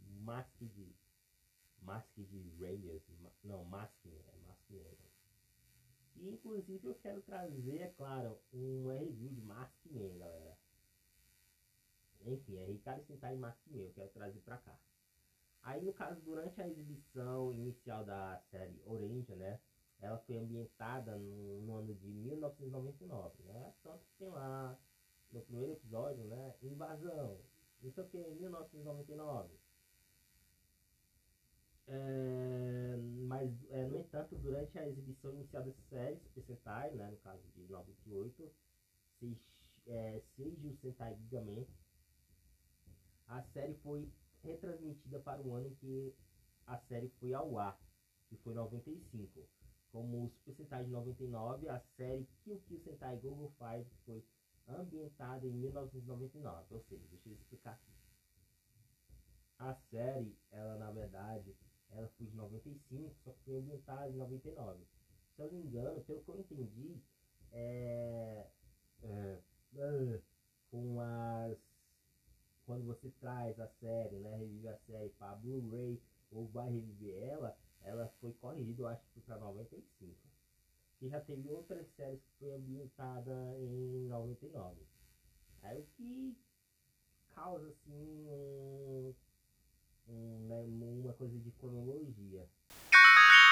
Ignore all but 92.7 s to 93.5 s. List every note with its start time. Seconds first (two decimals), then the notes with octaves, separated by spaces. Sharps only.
92.92 C#6 F#6 G6 A#6 C#7 D#7
93.04 E6 C#7
93.17 D#6 G#6
93.30 F#6 A#6 C#7 F7 G7